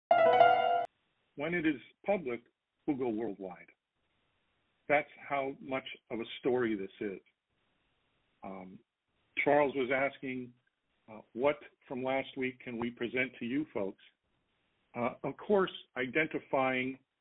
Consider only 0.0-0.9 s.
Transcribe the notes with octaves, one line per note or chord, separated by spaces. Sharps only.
F5
E5
B4
F#5
F5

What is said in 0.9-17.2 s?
when it is public, will go worldwide. That's how much of a story this is. Um, Charles was asking, uh, what from last week can we present to you folks? Uh, of course, identifying